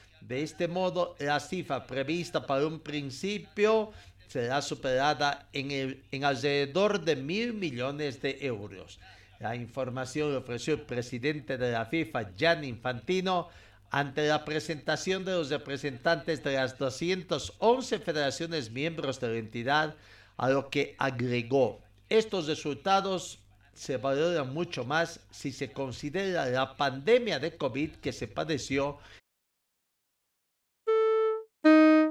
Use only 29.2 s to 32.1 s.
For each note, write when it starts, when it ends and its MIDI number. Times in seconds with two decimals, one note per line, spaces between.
30.88 31.38 69
31.65 32.07 63